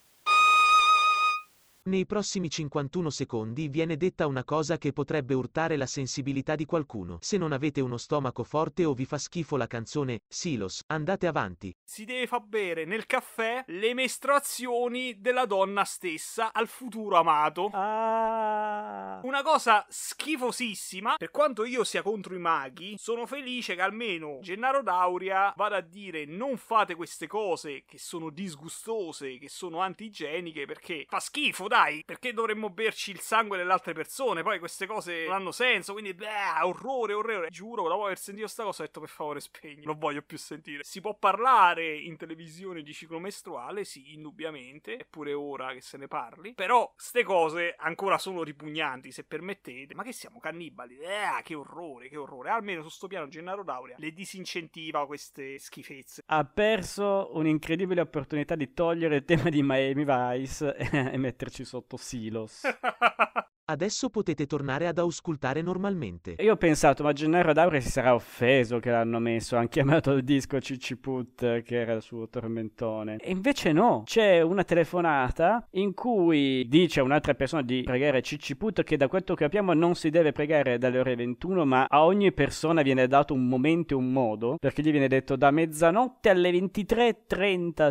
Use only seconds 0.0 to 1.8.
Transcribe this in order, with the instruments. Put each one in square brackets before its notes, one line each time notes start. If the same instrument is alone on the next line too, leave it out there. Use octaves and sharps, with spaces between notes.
[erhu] D#6